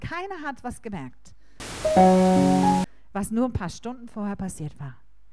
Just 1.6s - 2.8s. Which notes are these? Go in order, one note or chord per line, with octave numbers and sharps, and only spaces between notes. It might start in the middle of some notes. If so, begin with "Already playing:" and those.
D#5
F#3 C#5 F#5
C#3
G#5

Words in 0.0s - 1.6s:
Keiner hat was gemerkt,